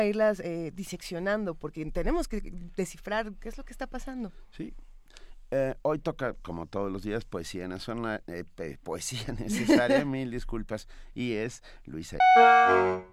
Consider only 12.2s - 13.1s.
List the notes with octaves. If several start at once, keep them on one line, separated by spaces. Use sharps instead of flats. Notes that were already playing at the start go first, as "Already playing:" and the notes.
Already playing: F#5
A#3
F#2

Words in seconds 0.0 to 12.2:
irlas eh, diseccionando porque tenemos que descifrar qué es lo que está pasando. Sí. Eh, hoy toca, como todos los días, poesía nacional, eh, poesía necesaria, mil disculpas, y es Luisa